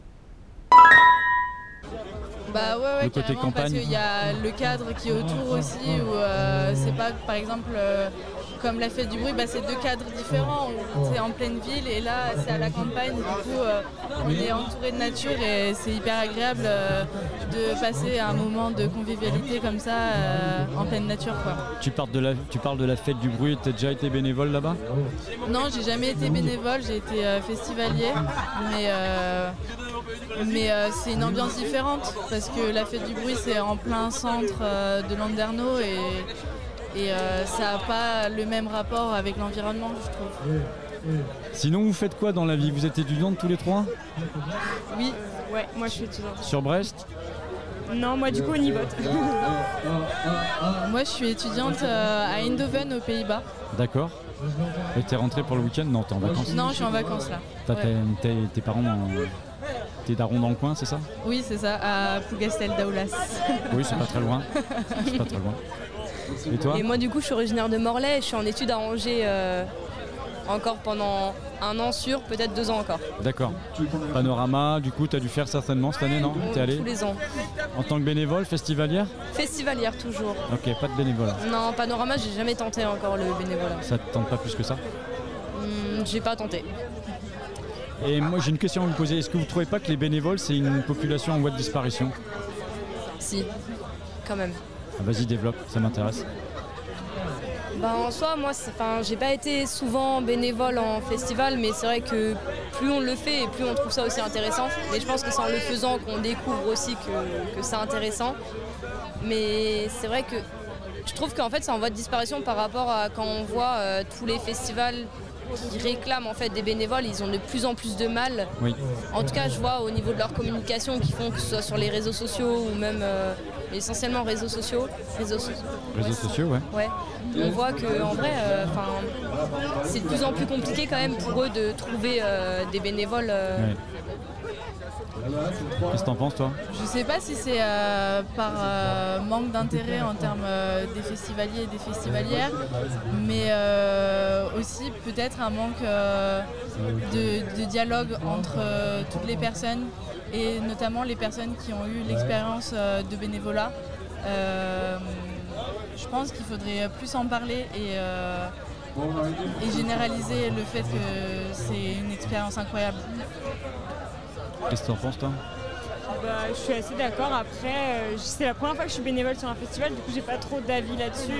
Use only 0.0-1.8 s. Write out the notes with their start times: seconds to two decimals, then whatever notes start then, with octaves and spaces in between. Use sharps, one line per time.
0.72 B5
0.78 E6
0.85 G#6
0.91 A#6
0.98 B5